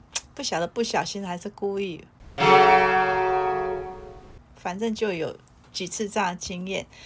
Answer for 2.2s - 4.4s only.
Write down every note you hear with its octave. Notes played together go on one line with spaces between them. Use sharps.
C#3 F#3 A4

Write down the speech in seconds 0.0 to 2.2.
不晓得不小心还是故意，